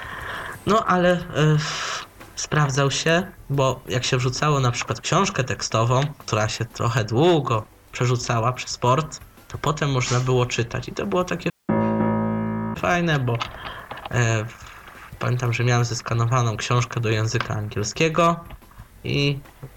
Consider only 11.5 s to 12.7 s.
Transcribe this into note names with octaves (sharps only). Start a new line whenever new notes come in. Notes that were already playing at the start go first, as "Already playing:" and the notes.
A1
A1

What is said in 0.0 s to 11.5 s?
No ale e, sprawdzał się, bo jak się wrzucało na przykład książkę tekstową, która się trochę długo przerzucała przez port, to potem można było czytać i to było takie